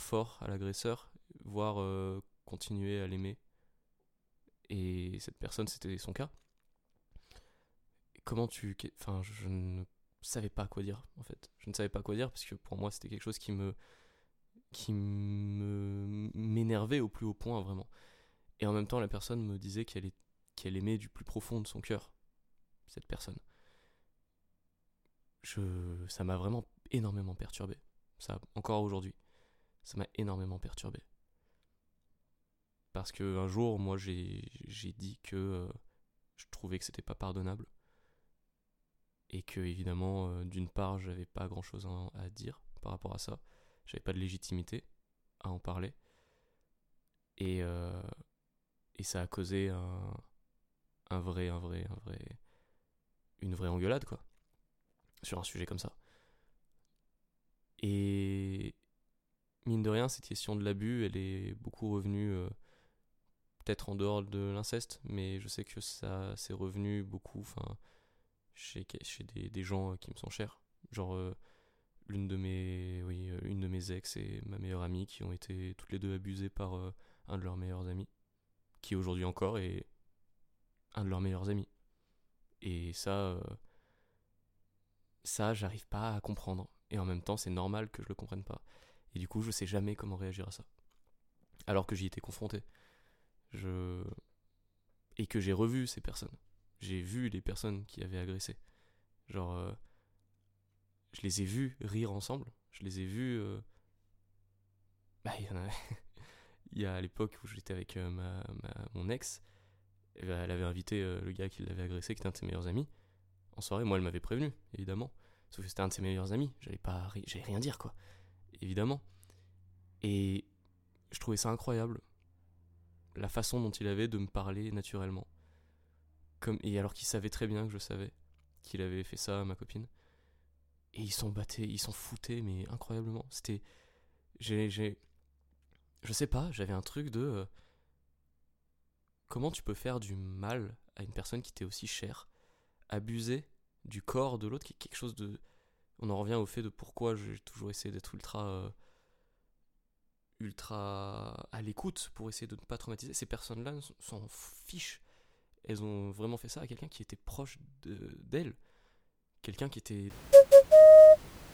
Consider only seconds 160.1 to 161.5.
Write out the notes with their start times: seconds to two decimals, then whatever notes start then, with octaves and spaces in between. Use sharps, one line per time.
160.33 C#5
160.52 C#5
160.72 D#5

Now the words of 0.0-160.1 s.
fort à l'agresseur, voire euh, continuer à l'aimer. Et cette personne, c'était son cas. Comment tu. Enfin, je ne savais pas quoi dire, en fait. Je ne savais pas quoi dire parce que pour moi, c'était quelque chose qui me qui me m'énervait au plus haut point vraiment. Et en même temps, la personne me disait qu'elle qu'elle aimait du plus profond de son cœur cette personne. Je ça m'a vraiment énormément perturbé. Ça encore aujourd'hui, ça m'a énormément perturbé. Parce que un jour, moi j'ai dit que euh, je trouvais que c'était pas pardonnable et que évidemment euh, d'une part, j'avais pas grand-chose à dire par rapport à ça j'avais pas de légitimité à en parler. Et, euh, et ça a causé un, un vrai, un vrai, un vrai, une vraie engueulade, quoi. Sur un sujet comme ça. Et mine de rien, cette question de l'abus, elle est beaucoup revenue, euh, peut-être en dehors de l'inceste, mais je sais que ça s'est revenu beaucoup, enfin, chez, des, gens qui me sont chers. Genre, euh, l'une de mes oui euh, une de mes ex et ma meilleure amie qui ont été toutes les deux abusées par euh, un de leurs meilleurs amis qui aujourd'hui encore est un de leurs meilleurs amis. Et ça euh, ça j'arrive pas à comprendre. Et en même temps c'est normal que je le comprenne pas. Et du coup je sais jamais comment réagir à ça. Alors que j'y étais confronté. Je et que j'ai revu ces personnes j'ai vu les personnes qui avaient agressé genre je les ai vus rire ensemble. Je les ai vus. Euh, bah, il y a. à l'époque où j'étais avec euh, ma, mon ex, elle avait invité euh, le gars qui l'avait agressé, qui était un de ses meilleurs amis. En soirée, moi, elle m'avait prévenu, évidemment. Sauf que c'était un de ses meilleurs amis. J'allais pas, j'allais rien dire, quoi. Évidemment. Et je trouvais ça incroyable. La façon dont il avait de me parler naturellement. Et alors qu'il savait très bien que je savais qu'il avait fait ça à ma copine. Et ils s'en battaient, ils s'en foutaient, mais incroyablement. C'était. J'ai. j'ai je sais pas, j'avais un truc de. Euh, comment tu peux faire du mal à une personne qui t'est aussi chère Abuser du corps de l'autre, qui est quelque chose de. On en revient au fait de pourquoi j'ai toujours essayé d'être ultra. Euh, ultra à l'écoute pour essayer de ne pas traumatiser. Ces personnes-là s'en fichent. Elles ont vraiment fait ça à quelqu'un qui était proche d'elles quelqu'un qui était